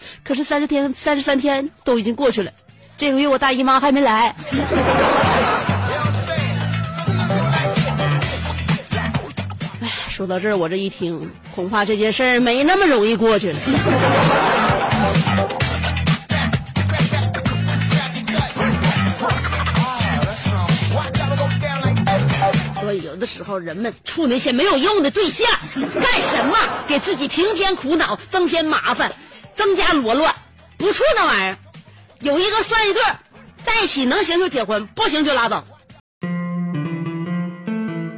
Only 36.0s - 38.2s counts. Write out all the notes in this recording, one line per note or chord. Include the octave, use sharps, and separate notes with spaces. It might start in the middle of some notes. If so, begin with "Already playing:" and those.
F3
D3
E3
E3
F3
A3
E3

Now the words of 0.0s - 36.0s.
可是三十天，三十三天都已经过去了，这个月我大姨妈还没来。”哎说到这儿，我这一听，恐怕这件事儿没那么容易过去了。所以，有的时候人们处那些没有用的对象，干什么？给自己平添苦恼，增添麻烦，增加罗乱。不处那玩意儿，有一个算一个，在一起能行就结婚，不行就拉倒。